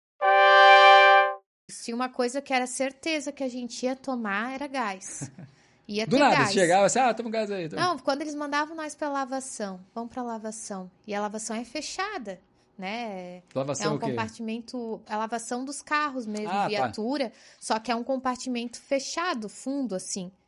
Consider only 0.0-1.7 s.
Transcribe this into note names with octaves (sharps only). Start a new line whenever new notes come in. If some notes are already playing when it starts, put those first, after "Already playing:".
G4 C5 D5 G5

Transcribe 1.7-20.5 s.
Se uma coisa que era certeza que a gente ia tomar era gás. Ia Do nada, gás. chegava assim, ah, toma gás aí. Toma. Não, quando eles mandavam nós pra lavação, vamos pra lavação. E a lavação é fechada, né? Lavação é um compartimento, a lavação dos carros mesmo, ah, tá. viatura. Tá. Só que é um compartimento fechado, fundo, assim,